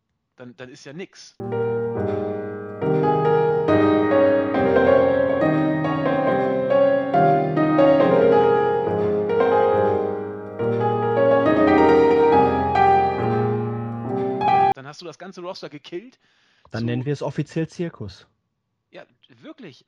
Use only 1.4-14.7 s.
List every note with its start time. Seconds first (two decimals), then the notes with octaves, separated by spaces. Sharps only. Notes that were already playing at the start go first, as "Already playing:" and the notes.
Already playing: A#2 G3
1.52 A#4
1.95 G#2 G3
2.81 C3 D#3 G3 A#4
3.03 G#4
3.25 A#4
3.68 G#2 G3 D#4 D#5
4.11 C#4 C#5
4.54 F2 C3 G3 C4 C5
4.65 A#4
4.76 C4 C5
4.87 C#4 C#5
4.97 C#4 C#5
5.29 C#5
5.41 C3 D#3 G3 D#4 D#5
5.84 C#4 C#5
6.06 C4 C5
6.27 C3 G3 C4 C5
6.70 C#4 C#5
7.14 C3 D#3 G3 F4 F5
7.56 D#4 D#5
7.78 C#4 C#5
8.00 C3 F3 G#3 C4 C5
8.11 A#4
8.22 A#4
8.32 G#4
8.44 A#4
8.86 G#2 F3 G#3
9.29 A#4
9.40 C4 C5
9.51 G#4
9.62 A#4
9.73 G#2 G3
10.59 A#2 G3 A#4
10.80 G#4
11.02 A#4
11.17 C#4 C#5
11.31 C#4 C#5
11.45 F2 C#3 G#3 D#4 D#5
11.56 D#4 D#5
11.67 G4 G5
11.78 A#4 A#5
11.89 A#4 A#5
12.11 A#4 A#5
12.32 F2 C3 G3 G#4 G#5
12.75 G4 G5
13.18 A#2 G#3
14.05 C3 G3
14.41 G#5
14.48 G4 G5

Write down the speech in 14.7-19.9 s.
Dann hast du das ganze Roster gekillt. Dann zu- nennen wir es offiziell Zirkus. ja, wirklich.